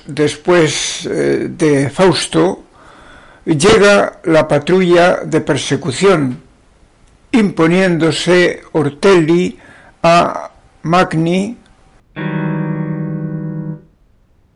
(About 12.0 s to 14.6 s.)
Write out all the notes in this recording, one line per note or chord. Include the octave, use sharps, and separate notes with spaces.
D#3 E3 F#3 G3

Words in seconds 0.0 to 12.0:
después eh, de Fausto llega la patrulla de persecución, imponiéndose Ortelli a Magni